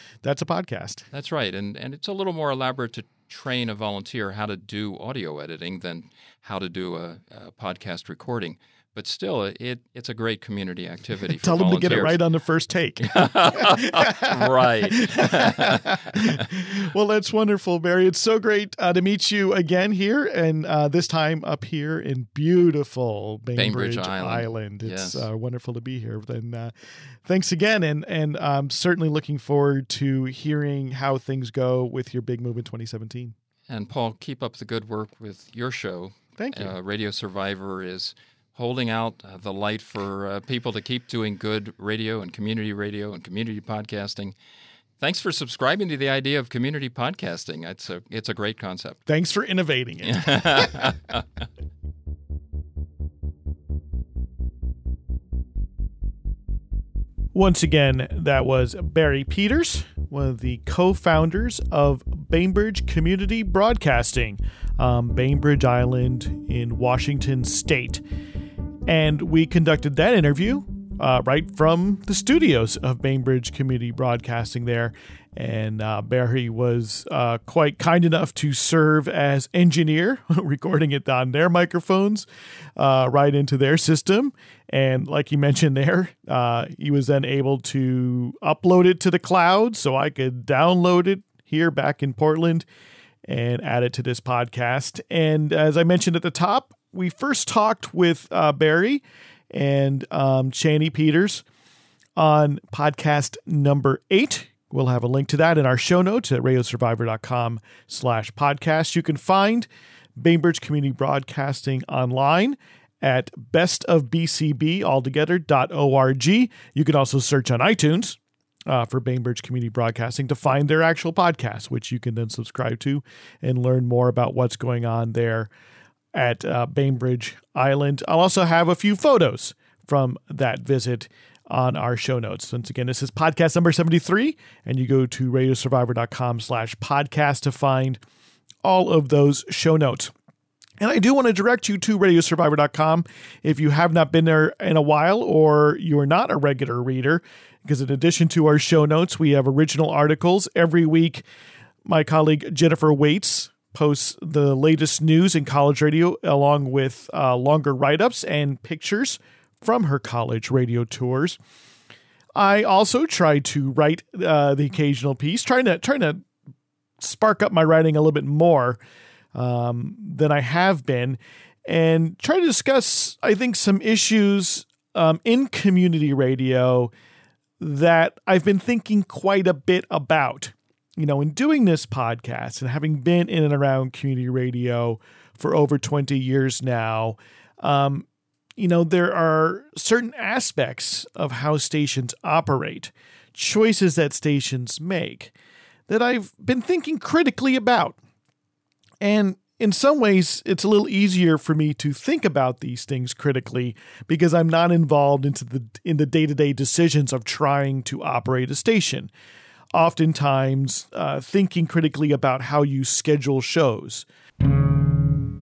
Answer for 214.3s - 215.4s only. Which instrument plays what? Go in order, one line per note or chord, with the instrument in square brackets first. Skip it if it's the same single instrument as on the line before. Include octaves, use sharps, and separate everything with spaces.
[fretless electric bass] D#1 C#3